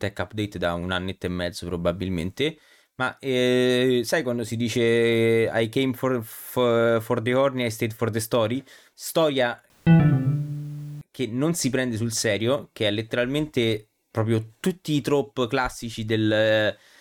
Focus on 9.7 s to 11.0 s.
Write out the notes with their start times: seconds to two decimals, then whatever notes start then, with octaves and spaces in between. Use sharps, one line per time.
9.87 E3
10.00 D3
10.12 C3
10.25 D3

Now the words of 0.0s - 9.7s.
tech update da un annetto e mezzo, probabilmente. Ma eh, sai quando si dice I came for, for, for the horny, I stayed for the story? Storia